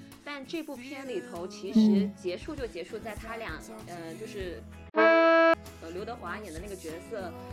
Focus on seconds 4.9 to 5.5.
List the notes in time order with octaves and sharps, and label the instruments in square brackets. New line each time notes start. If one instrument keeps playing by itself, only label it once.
[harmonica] A3 E4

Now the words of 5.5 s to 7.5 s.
呃刘德华演的那个角色，